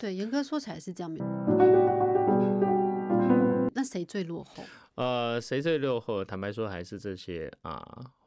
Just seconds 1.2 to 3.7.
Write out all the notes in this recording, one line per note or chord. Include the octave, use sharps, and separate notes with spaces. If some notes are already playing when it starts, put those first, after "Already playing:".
Already playing: C3 E3 G3
A2 F#3 D4
F#4
G4
F#4
F#4
G4
B2 G3 G#4
G4
F#4
A#2 G3 F4
C4
B3
B3
C4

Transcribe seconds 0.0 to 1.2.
对，严格说起来是这样。